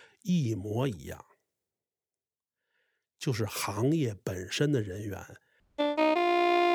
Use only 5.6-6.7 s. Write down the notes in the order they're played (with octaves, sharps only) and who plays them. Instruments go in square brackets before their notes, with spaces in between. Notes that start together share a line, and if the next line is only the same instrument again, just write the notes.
[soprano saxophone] D4
D#4
F4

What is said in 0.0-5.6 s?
一模一样，就是行业本身的人员